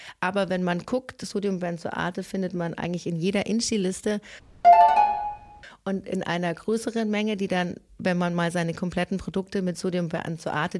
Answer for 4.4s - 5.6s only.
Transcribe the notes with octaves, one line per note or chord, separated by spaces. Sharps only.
F5
A5
D5
F#5
G#5